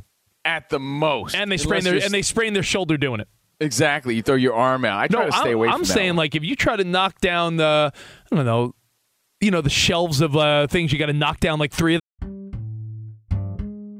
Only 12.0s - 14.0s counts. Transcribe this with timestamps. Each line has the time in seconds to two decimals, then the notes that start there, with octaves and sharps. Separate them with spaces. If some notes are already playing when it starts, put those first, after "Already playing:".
12.22 G3
12.53 A2
13.31 G2 F3
13.59 G#3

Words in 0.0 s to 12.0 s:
at the most, and they sprain their and they sprain their shoulder doing it. exactly. You throw your arm out. I try No, to stay I'm, away. I'm that saying one. like if you try to knock down the I don't know. You know the shelves of uh, things you got to knock down like three of